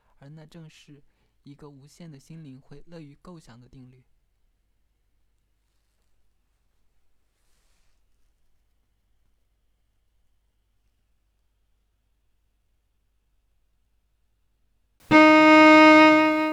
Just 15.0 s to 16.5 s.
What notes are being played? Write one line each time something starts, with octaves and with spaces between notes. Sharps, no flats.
D#4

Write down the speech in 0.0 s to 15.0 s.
而那正是一个无限的心灵会乐于构想的定律。